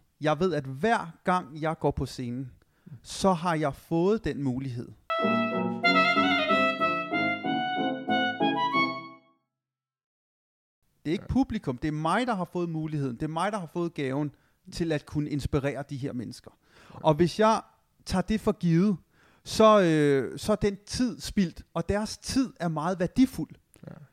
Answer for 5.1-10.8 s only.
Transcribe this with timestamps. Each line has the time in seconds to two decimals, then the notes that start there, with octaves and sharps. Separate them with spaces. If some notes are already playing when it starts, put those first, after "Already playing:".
Already playing: E5
5.18 A#2 G3 A#3 D4 F4
5.51 A#2 F#3 B3
5.83 C#3 F#3 B3 F5
5.94 E5
6.05 F5
6.16 F#2 D3 G3 E5
6.23 F#5
6.31 F5
6.39 D#5
6.48 G2 D3 G3 C4 E5
6.79 G2 D3 F3 E5
7.11 G#2 D#3 G#3 C4 E4 F5
7.43 D#2 C#3 E3 F#5
7.76 C#3 E3 A3 C4
8.07 A2 E3 A3 C4 F#5
8.40 C#3 E3 A3 G#5
8.55 B5
8.72 C3 E3 C#6